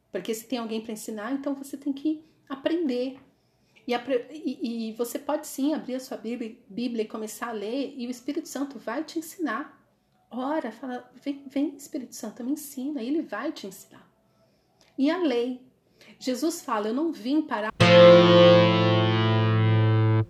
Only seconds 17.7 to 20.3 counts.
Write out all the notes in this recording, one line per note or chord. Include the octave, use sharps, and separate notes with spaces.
A2 F3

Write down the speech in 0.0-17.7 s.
porque se tem alguém para ensinar, então você tem que aprender. E, e, e, você pode sim abrir a sua Bíblia, Bíblia, e começar a ler, e o Espírito Santo vai te ensinar. Ora, fala, vem, vem Espírito Santo, me ensina, e ele vai te ensinar. E a lei. Jesus fala: Eu não vim para